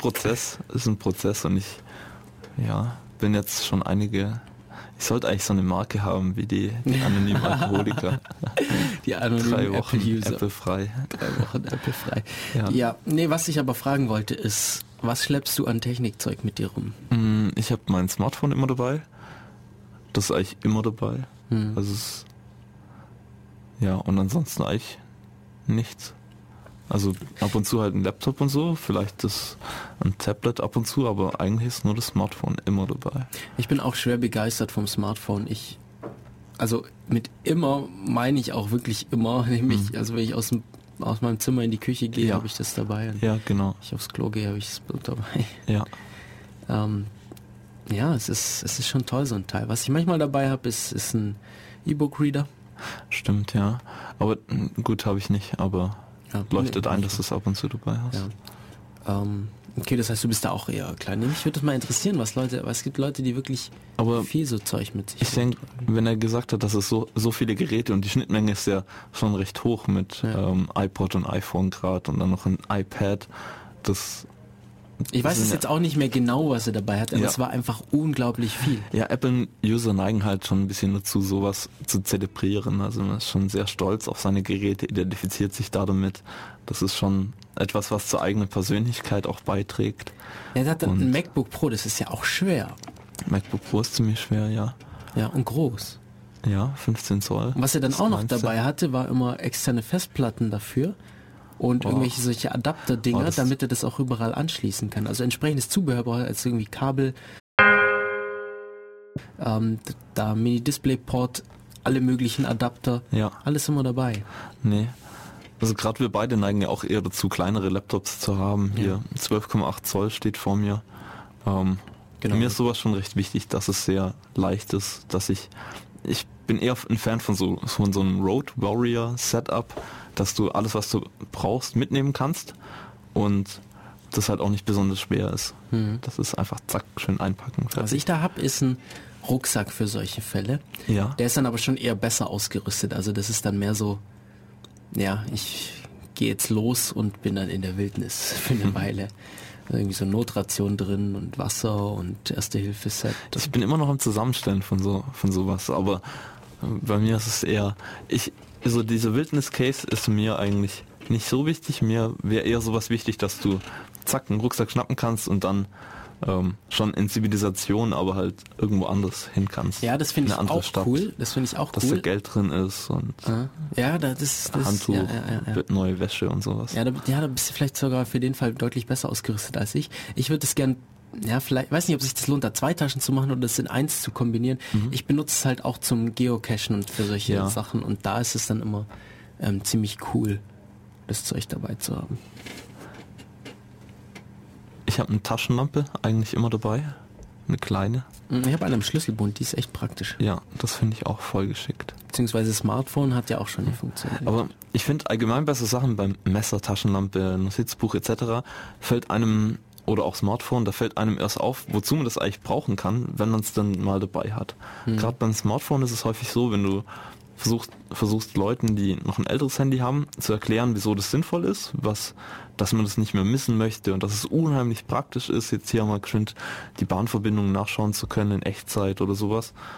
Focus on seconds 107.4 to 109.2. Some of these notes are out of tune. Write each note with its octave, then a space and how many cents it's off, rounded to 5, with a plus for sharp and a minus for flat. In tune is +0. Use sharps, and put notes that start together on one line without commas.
G#3 -10 C5 +10 G5 +15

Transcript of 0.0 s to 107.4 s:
Prozess, es ist ein Prozess und ich, ja, bin jetzt schon einige, ich sollte eigentlich so eine Marke haben wie die, die anonymen Alkoholiker. Die Drei anonymen Wochen Apple-User. Apple frei. Drei Wochen Apple frei. Ja. ja, nee, was ich aber fragen wollte ist, was schleppst du an Technikzeug mit dir rum? Mm, Ich habe mein Smartphone immer dabei. Das ist eigentlich immer dabei. Hm. Also es ja, und ansonsten eigentlich nichts. Also ab und zu halt ein Laptop und so, vielleicht das ein Tablet ab und zu, aber eigentlich ist nur das Smartphone immer dabei. Ich bin auch schwer begeistert vom Smartphone. Ich, also mit immer meine ich auch wirklich immer, nämlich, also wenn ich aus dem aus meinem Zimmer in die Küche gehe, Mhm. Ja. habe ich das dabei. Und Ja, genau. wenn ich aufs Klo gehe, habe ich es dabei. Ja. Ähm, ja, es ist, es ist schon toll, so ein Teil. Was ich manchmal dabei habe, ist, ist ein E-Book-Reader. Stimmt, ja. Aber mm, gut habe ich nicht, aber Ja, leuchtet ein, dass du es ab und zu dabei hast. Ja. Ähm, okay, das heißt, du bist da auch eher klein. Mich würde das mal interessieren, was Leute, weil es gibt Leute, die wirklich Aber viel so Zeug mit sich Ich denke, wenn er gesagt hat, dass es so, so viele Geräte und die Schnittmenge ist ja schon recht hoch mit Ja. ähm, iPod und iPhone gerade und dann noch ein iPad, das Ich weiß es ja- jetzt auch nicht mehr genau, was er dabei hat, aber Ja. es war einfach unglaublich viel. ja, Apple-User neigen halt schon ein bisschen dazu, sowas zu zelebrieren. Also man ist schon sehr stolz auf seine Geräte, identifiziert sich da damit. Das ist schon etwas, was zur eigenen Persönlichkeit auch beiträgt. Er hat dann Und- ein MacBook Pro, das ist ja auch schwer. MacBook Pro ist ziemlich schwer, ja. Ja, und groß. Ja, 15 Zoll. Und was er dann auch noch kleinste. dabei hatte, war immer externe Festplatten dafür und Oh. irgendwelche solche Adapter-Dinger, Oh, damit er das auch überall anschließen kann. Also entsprechendes Zubehör braucht als irgendwie Kabel,